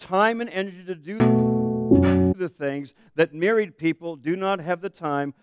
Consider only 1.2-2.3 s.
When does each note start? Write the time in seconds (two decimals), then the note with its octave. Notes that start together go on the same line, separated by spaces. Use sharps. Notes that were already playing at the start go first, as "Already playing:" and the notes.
Already playing: B2 A3 F#4
1.91 F#2 F#3 C#4